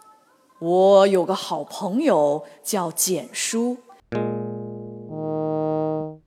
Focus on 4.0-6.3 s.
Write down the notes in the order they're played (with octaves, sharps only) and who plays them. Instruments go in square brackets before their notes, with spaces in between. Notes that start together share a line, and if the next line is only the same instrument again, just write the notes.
[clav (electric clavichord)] A#2 G#3
[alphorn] D#3